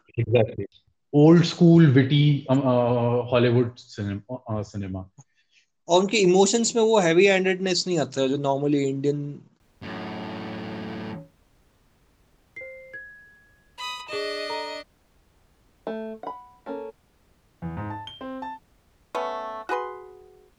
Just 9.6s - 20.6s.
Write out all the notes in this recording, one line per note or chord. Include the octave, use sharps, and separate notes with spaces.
F#2 A2
C5 C7
G#6
B5 D#6
D4 G#4 D#5 E7
A4 A#5
A3
F#5 B5
A#3 C#4 A4
E2
G#2
A5
G7
C4
A5
A3 B3 C#4
F#4 G#4 B4 C6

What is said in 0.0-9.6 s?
exactly old school witty Hollywood cinema और उनके इमोशंस में वो हैवी हैंडेडनेस नहीं आता है जो नॉर्मली इंडियन